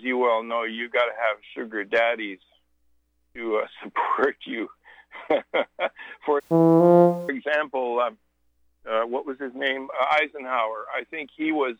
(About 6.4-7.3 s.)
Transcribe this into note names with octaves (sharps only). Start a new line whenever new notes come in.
E3
F3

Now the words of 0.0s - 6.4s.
you well know, you got to have sugar daddies to uh, support you. For